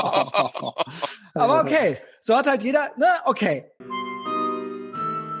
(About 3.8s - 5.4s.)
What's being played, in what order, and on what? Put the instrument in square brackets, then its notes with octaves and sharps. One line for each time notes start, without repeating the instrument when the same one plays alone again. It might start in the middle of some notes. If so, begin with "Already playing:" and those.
Already playing: [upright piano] C2 B2 G3
[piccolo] C6
[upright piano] B2 G3 D#4 [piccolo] D#6
[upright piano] D#2 D#3 A3 [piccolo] E6